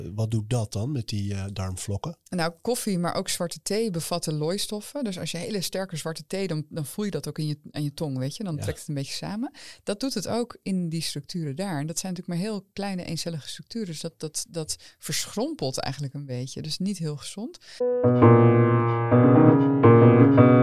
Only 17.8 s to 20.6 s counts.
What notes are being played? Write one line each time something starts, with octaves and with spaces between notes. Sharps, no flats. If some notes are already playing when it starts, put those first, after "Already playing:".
Already playing: B3
B2
A#2
B2
C#3
D#3
C#3
A#2
B2
C#3
B2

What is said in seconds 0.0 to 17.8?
Wat doet dat dan met die uh, darmvlokken? Nou, koffie, maar ook zwarte thee bevatten looistoffen. Dus als je hele sterke zwarte thee, dan, dan voel je dat ook in je, aan je tong, weet je. Dan Ja. trekt het een beetje samen. Dat doet het ook in die structuren daar. En dat zijn natuurlijk maar heel kleine eencellige structuren. Dus dat, dat, dat verschrompelt eigenlijk een beetje. Dus niet heel gezond.